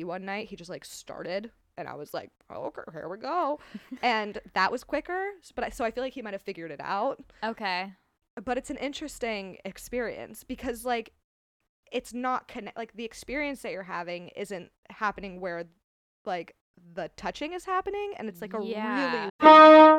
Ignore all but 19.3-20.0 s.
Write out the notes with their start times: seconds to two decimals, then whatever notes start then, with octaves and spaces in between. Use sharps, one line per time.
19.43 D#4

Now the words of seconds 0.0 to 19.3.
one night he just like started and i was like oh, okay here we go and that was quicker but I, so i feel like he might have figured it out Okay. but it's an interesting experience because like it's not connect like the experience that you're having isn't happening where like the touching is happening and it's like a Yeah.